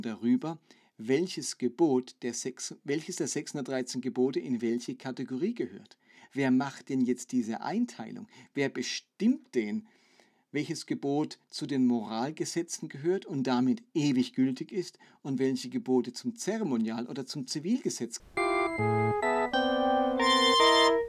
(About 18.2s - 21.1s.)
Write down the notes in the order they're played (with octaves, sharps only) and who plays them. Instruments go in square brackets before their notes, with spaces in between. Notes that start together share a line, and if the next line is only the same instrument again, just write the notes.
[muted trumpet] E4 [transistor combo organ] F4 G4 D6 [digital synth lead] C7
[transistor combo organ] A2 [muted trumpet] G#4
[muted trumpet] B3 [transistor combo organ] G#4 E5 A5 [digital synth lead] B6
[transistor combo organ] B3 C4 [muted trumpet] D5 [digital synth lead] G5
[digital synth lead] A#4 [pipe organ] C6 A6
[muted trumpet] E4 [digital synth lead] A#4 [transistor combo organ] D#5 A#5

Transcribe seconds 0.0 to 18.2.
darüber, welches Gebot der sechs, welches der 613 Gebote in welche Kategorie gehört? Wer macht denn jetzt diese Einteilung? Wer bestimmt denn, welches Gebot zu den Moralgesetzen gehört und damit ewig gültig ist und welche Gebote zum Zeremonial- oder zum Zivilgesetz